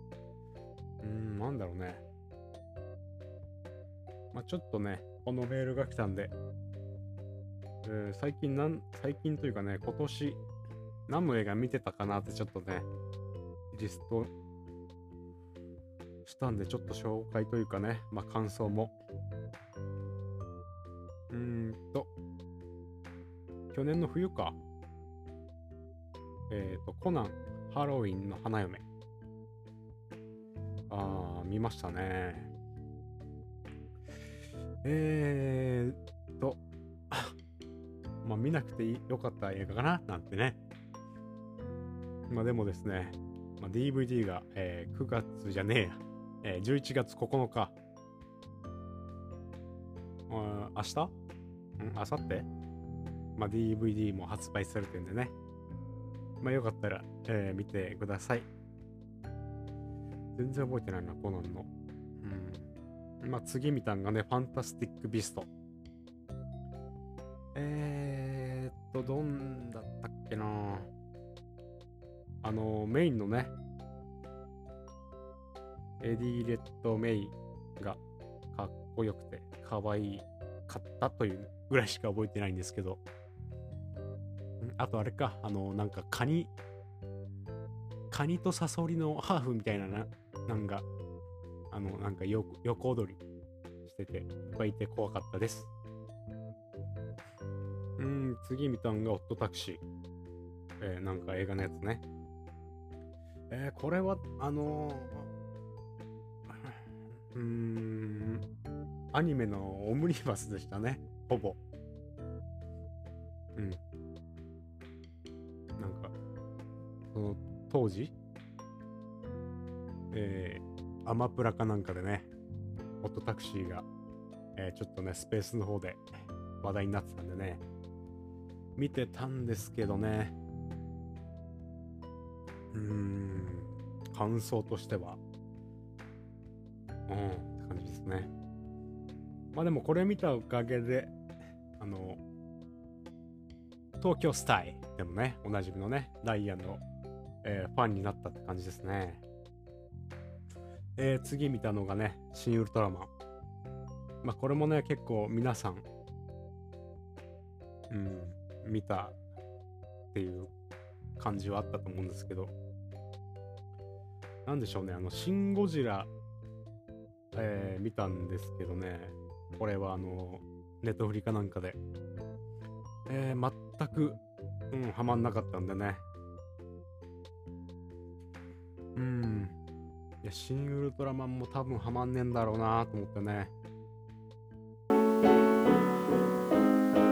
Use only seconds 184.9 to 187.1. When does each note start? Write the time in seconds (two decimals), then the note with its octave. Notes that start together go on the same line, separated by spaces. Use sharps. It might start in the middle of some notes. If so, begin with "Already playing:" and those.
Already playing: A3 C#4 F#4 A4
185.23 A3 C#4 F#4 A4
185.65 D3 F#3 B3
186.08 D3 F#3 B3
186.51 G#3 C4 D#4
186.93 G#3 C4 D#4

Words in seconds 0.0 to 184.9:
うーんなんだろうね。まあちょっとねこのメールが来たんで、えー、最近なん最近というかね今年何の映画見てたかなってちょっとねリストたんでちょっと紹介というかねまあ感想もうーんと去年の冬か。えっ、ー、と、コナン、ハロウィンの花嫁。あー、見ましたね。えーと、まあ見なくてよかった映画かななんてね。まあでもですね、まあ、DVD が、えー、9月じゃねえや、えー、11月9日。明日？うん明後日？まあ、DVD も発売されてるんでね。まあ、よかったら、えー、見てください。全然覚えてないな、コナンの。うん。まあ、次見たんがね、ファンタスティック・ビスト。えーっと、どんだったっけなあの、メインのね、エディ・レッドメインがかっこよくて可愛かったというぐらいしか覚えてないんですけど、あとあれか、あの、なんかカニ、カニとサソリのハーフみたいなな、なんか、あの、なんか横踊りしてて、いっぱいいて怖かったです。うん、次見たんがオットタクシー。えー、なんか映画のやつね。えー、これは、あのー、うん、アニメのオムニバスでしたね。ほぼ。うん。なんか、その当時、えー、アマプラかなんかでね、オットタクシーが、えー、ちょっとね、スペースの方で話題になってたんでね、見てたんですけどね、うーん、感想としては、うん、って感じですね。まあでもこれ見たおかげで、あの、東京スタイでもね、おなじみのね、ダイアンの、えー、ファンになったって感じですね。えー、次見たのがね、シン・ウルトラマン。まあこれもね、結構皆さん、うん、見たっていう感じはあったと思うんですけど、なんでしょうね、あの、シン・ゴジラ、えー、見たんですけどね、これはあの、ネットフリかなんかで、えー、全く、うん、ハマんなかったんでね。うん。いや、シン・ウルトラマンも多分ハマんねえんだろうなと思ってね。